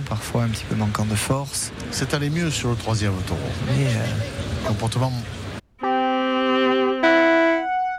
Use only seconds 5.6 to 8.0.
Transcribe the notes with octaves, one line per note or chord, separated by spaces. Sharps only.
C4 G4
E4 F#5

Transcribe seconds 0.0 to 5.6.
parfois un petit peu manquant de force, C'est allé mieux sur le troisième taureau. mais euh, Comportement